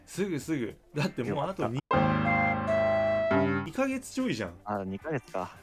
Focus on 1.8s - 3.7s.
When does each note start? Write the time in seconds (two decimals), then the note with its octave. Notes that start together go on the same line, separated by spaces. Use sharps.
1.91 G#1 D#2 C5
2.25 F5
2.67 E5
3.31 G2 C#3